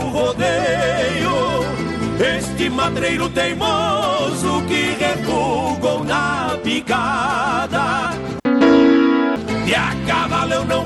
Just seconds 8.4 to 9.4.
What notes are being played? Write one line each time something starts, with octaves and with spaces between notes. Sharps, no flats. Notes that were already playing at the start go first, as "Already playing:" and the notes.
B3 C#4
B3 C#4 E4 A#4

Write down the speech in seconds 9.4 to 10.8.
E a cavalo eu não